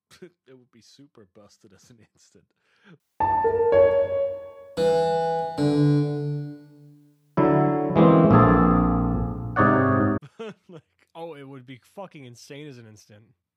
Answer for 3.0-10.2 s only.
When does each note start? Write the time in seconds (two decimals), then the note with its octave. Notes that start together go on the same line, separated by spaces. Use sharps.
3.20 A5
3.44 A#4
3.72 C#5
4.77 E3
5.58 D3
7.37 D3 F#3 E4
7.96 E3 G#3 A#3 C4 C#4
8.31 A#1 A#3 C4 G#4 A4 A5
9.56 G#2 C3 D#4 C#5 D5 F#5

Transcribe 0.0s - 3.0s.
it would be super busted as an instant.